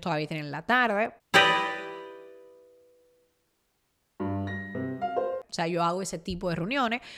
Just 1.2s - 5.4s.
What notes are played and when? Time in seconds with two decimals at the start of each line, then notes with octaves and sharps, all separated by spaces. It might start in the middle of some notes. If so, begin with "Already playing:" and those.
1.34 E4 G4 B4 D5 D#5
4.20 G2
4.47 A#6
4.75 C3
5.01 F5
5.17 C5